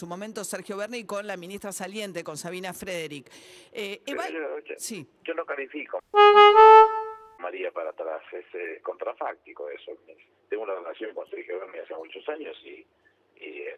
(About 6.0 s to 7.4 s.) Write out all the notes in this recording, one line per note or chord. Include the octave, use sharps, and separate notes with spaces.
G#4
G#4
A4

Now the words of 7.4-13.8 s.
María, para atrás. Es eh, contrafáctico eso. Tengo una relación con Sergio Berni hace muchos años y, y es